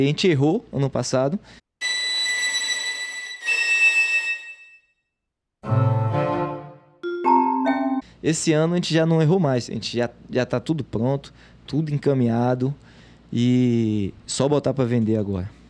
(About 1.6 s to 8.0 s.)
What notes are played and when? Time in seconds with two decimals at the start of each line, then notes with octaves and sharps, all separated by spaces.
1.82 B6
3.43 A#6 E7
5.63 A2 C3
6.10 D3 F3
7.03 F4
7.24 C4 G4 A5 A#5
7.65 C#4 E5 G5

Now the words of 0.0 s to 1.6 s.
A gente errou ano passado.